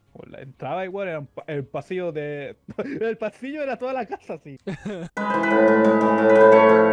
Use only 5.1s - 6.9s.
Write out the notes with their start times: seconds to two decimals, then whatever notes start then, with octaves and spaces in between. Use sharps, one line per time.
5.17 G#3 B4
5.30 E3 C5
5.43 B4
5.50 A2
5.68 A2
5.84 G#3
6.01 E3
6.18 A2
6.29 B4
6.35 A2
6.41 C5
6.52 A3 C#5
6.69 F3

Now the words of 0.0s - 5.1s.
La entrada igual era el pasillo de. El pasillo era toda la casa así.